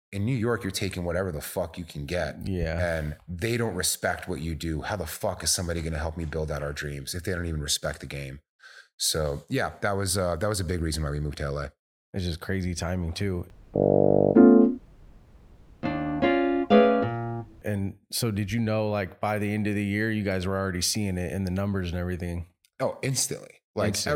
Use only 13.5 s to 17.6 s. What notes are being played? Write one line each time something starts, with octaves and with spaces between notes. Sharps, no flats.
G1
A3 B3 C#4 F4
D#2 D4
C#4 F4 D5
A3 C#4 G#4 B4 D5 F5
A#2